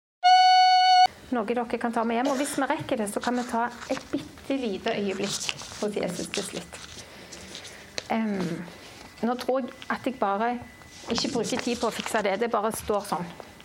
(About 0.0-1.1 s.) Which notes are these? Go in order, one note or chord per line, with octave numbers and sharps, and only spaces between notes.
F#5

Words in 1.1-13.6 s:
noe dere kan ta med hjem. Og hvis vi rekker det, så kan vi ta et bitte lite øyeblikk hos Jesus til slutt. Um, nå tror jeg at jeg bare ikke bruker tid på å fikse det. Det bare står sånn.